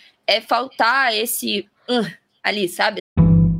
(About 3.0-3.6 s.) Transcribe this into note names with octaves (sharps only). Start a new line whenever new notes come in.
G1 G2 E3